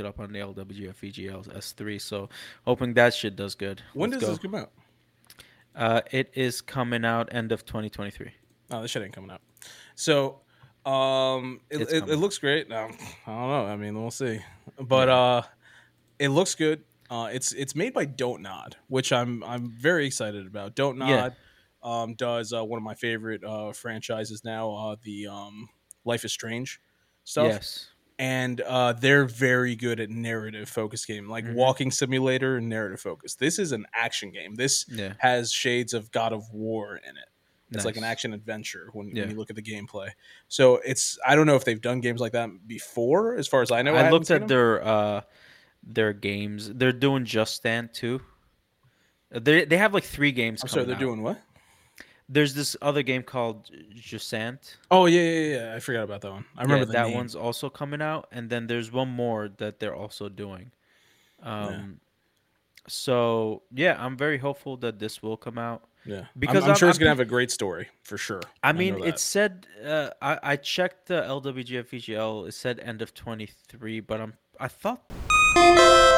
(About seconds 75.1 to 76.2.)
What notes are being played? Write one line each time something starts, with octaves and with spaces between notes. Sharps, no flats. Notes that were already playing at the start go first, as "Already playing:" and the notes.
D#6
F4
C5 E5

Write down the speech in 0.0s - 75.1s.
it up on the LWGF VGL S3. So hoping that shit does good. When Let's does go. this come out? Uh, it is coming out end of 2023. Oh, this shit ain't coming out. So, um, it, it, it, looks great. Um, I don't know. I mean, we'll see. But uh, it looks good. Uh, it's it's made by Don't Nod, which I'm I'm very excited about. Don't Nod yeah. um, does uh, one of my favorite uh, franchises now, uh, the um, Life is Strange stuff. Yes and uh, they're very good at narrative focus game, like mm-hmm. walking simulator and narrative focus. This is an action game. This yeah. has shades of God of War in it. It's nice. like an action adventure when, yeah. when, you look at the gameplay. So it's I don't know if they've done games like that before. As far as I know, I, I looked at their uh, their games. They're doing Jusant too. They they have like three games. I'm sorry, they're out. doing what? There's this other game called Jusant. Oh yeah, yeah, yeah. I forgot about that one. I remember yeah, that name. one's also coming out, and then there's one more that they're also doing. Um, yeah. so yeah, I'm very hopeful that this will come out. Yeah, because I'm, I'm sure I'm, it's gonna have a great story for sure. I mean, I it said uh, I, I checked the LWGF VGL. It said end of 23, but I'm I thought